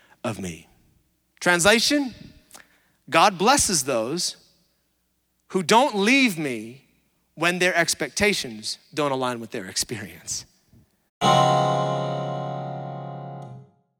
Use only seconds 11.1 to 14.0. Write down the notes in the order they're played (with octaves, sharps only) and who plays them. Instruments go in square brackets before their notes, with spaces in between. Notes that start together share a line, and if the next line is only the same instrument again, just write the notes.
[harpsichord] C#3 F3 F#3 G#3 B3 C4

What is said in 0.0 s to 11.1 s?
of me. Translation God blesses those who don't leave me when their expectations don't align with their experience.